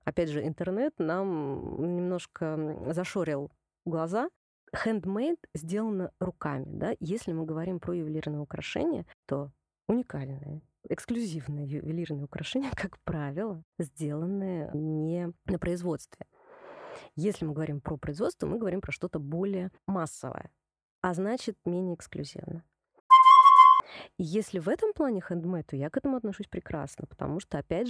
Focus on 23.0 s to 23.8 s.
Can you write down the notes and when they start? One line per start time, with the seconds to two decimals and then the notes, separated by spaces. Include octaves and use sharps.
23.11 C6
23.24 C6
23.31 C#6
23.43 C#6
23.57 C6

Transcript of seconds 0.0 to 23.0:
Опять же, интернет нам немножко зашорил глаза. Handmade сделано руками. Да? Если мы говорим про ювелирные украшения, то уникальные, эксклюзивные ювелирные украшения, как правило, сделаны не на производстве. Если мы говорим про производство, мы говорим про что-то более массовое, а значит менее эксклюзивно.